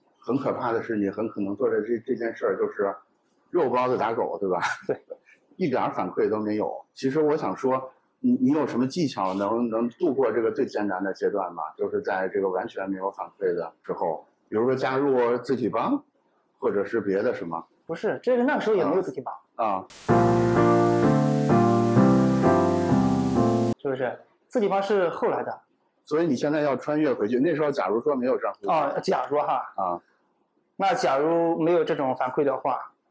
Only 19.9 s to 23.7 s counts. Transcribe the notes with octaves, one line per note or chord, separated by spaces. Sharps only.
C2 A#2 F3 C4 F4
A#2 F3 A#3 D4
D3 A3 C4
A#2 G3 D4 F4
C2 C3 E3 G3 C4
G2 F3 C4 E4 G4
E2 C3 G3
A#2 A3 C4 F4